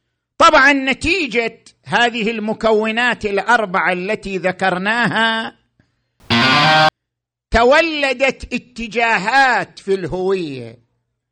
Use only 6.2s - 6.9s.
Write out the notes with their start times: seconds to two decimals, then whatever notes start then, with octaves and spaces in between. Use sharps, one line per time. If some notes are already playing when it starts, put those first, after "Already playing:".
6.31 A#2
6.42 C3
6.52 D3
6.63 D#3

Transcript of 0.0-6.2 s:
طبعا نتيجة هذه المكونات الأربعة التي ذكرناها